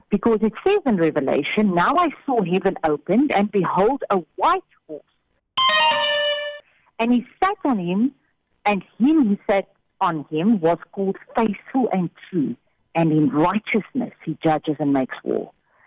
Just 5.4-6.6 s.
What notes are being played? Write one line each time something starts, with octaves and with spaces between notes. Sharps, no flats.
C6
D#5
A#5
D5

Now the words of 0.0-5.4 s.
Because it says in Revelation, now I saw heaven opened, and behold, a white horse.